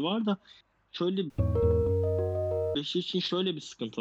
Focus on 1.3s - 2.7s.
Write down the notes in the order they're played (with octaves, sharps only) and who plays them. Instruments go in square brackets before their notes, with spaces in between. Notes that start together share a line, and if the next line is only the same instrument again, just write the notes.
[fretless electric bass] E2 G#2 [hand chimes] C#5
[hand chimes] A#4
[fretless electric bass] E2 G#2
[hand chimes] A#4
[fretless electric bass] F#2 [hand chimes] A#4
[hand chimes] D#5
F#4
D#5
A#4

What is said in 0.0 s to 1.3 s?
var da şöyle